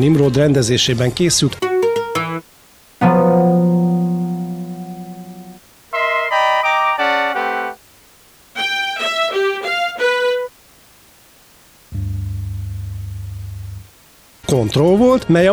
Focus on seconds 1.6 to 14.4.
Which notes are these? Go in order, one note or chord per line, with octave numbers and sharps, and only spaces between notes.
F#4
A#4
A#4
E3
F3 F#3 B3
A#4 D#5 E5 C6
D5 D#5 G5 A#5 B5
D#5 G5 A#5 D6
C#4 G#4 D5 F#5 A5
A3 C4 G4 B4 F#5
G5
E5
G4
F5
B4
D2 G2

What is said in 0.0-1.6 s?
Nimrod rendezésében készült